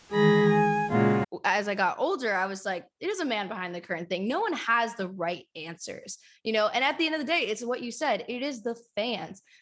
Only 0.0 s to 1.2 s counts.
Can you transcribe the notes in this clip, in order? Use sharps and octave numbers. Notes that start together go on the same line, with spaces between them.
D#3 E3 G#3 G#4 B5 A#6
G#5
A#2 C#3 G#3 F4 F#4